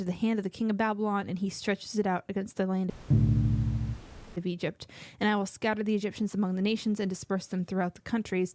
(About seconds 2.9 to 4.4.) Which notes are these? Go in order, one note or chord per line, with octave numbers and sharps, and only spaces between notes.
B1 A2 D3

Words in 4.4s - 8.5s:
of Egypt. And I will scatter the Egyptians among the nations and disperse them throughout the countries.